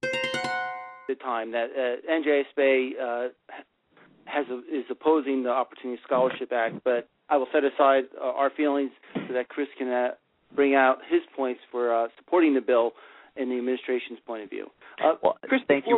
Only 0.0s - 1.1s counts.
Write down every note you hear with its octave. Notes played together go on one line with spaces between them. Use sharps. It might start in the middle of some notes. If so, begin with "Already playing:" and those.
C5
A#5
C6
F#5
C6